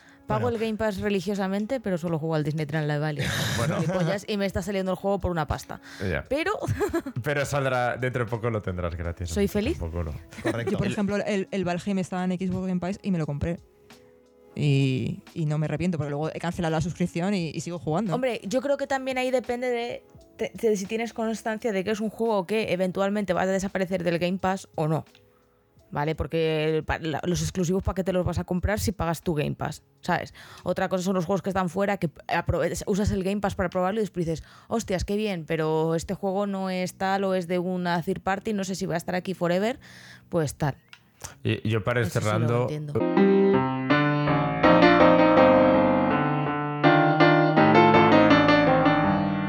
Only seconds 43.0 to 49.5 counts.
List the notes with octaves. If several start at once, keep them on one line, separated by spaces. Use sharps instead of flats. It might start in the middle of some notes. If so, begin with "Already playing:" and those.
Already playing: F3 C4 D#4
G3
C3
D3 D4
A1
A#1 C4 D#4
D4 F4
A#1 C4 D#4
C4 D#4
G1 C4 D#4
G1
D3
D3
D#3 D4 F4
D#3 D4 F4
A2 D#4 G4
F4 A4
A1 F4 A4
C4 D#4
A1 D4
D4
D#3 C4
D4
G2